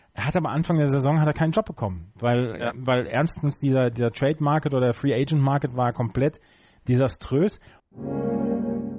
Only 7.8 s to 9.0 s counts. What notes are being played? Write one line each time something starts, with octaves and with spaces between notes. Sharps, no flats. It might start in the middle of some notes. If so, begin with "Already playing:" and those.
G1 C#2 C#3 G3 A#3 C#4